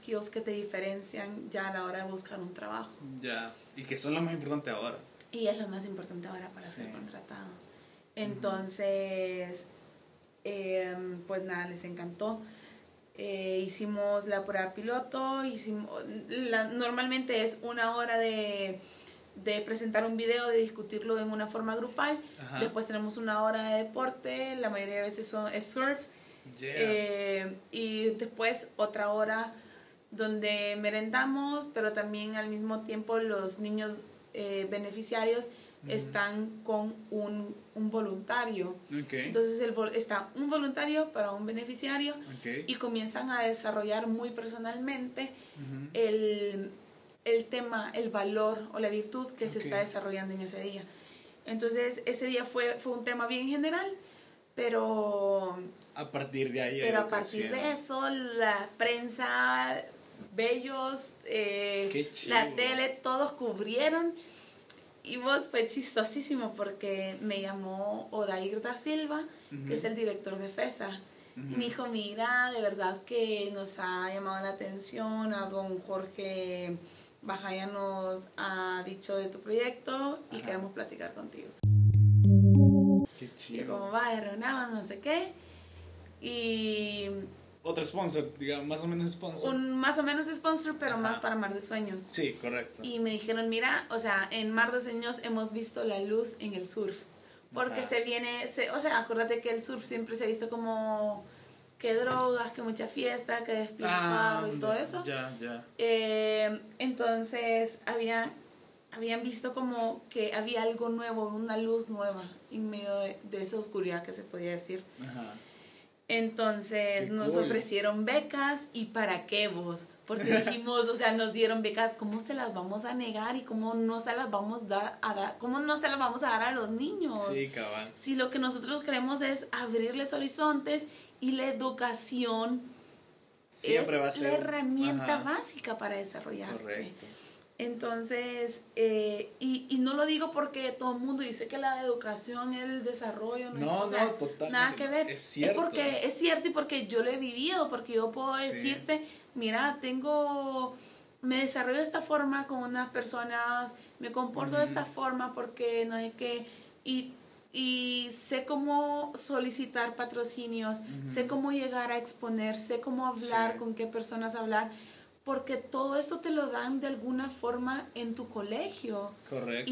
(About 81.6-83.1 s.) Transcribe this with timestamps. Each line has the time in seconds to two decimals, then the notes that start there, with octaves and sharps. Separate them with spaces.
81.63 G#2
81.94 G#2
82.24 G3
82.55 C#4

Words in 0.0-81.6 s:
skills que te diferencian ya a la hora de buscar un trabajo. Ya. Y que son lo más importante ahora. Y es lo más importante ahora para Sí. ser contratado. Entonces, em, pues nada, les encantó. Eh, hicimos la prueba piloto, hicimos, la- normalmente es una hora de, de presentar un video, de discutirlo en una forma grupal. Ajá. Después tenemos una hora de deporte, la mayoría de veces son, es surf. Yeah. Eh, y después otra hora donde merendamos, pero también al mismo tiempo los niños eh, beneficiarios están con un, un voluntario. ok. Entonces el, está un voluntario para un beneficiario Ok. y comienzan a desarrollar muy personalmente el, el tema, el valor o la virtud que se Ok. está desarrollando en ese día. Entonces ese día fue, fue un tema bien general, pero A partir de ahí. pero a partir de eso, la prensa, bellos, eh, la tele, todos cubrieron. Y vos fue chistosísimo porque me llamó Odair da Silva, Ujú. que es el director de FESA. Y me dijo, mira, de verdad que nos ha llamado la atención, a don Jorge Bajaya nos ha dicho de tu proyecto y Ajá. queremos platicar contigo.